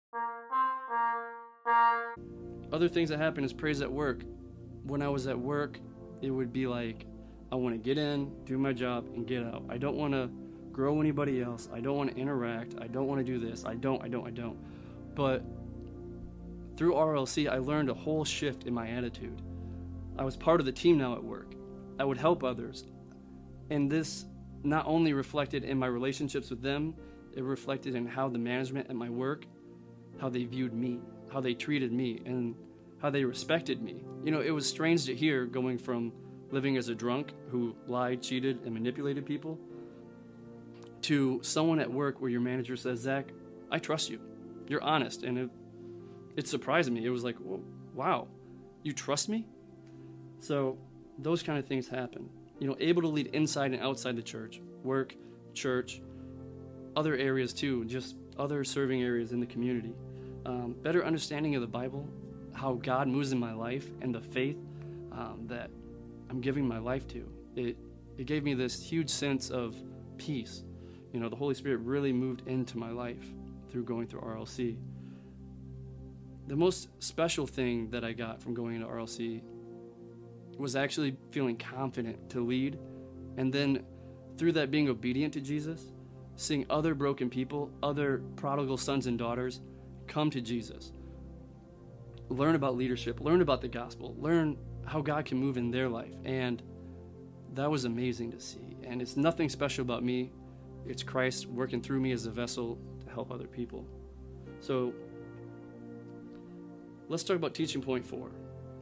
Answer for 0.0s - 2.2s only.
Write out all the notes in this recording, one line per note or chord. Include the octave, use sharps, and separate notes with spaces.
A#3
C4
A#3
A#3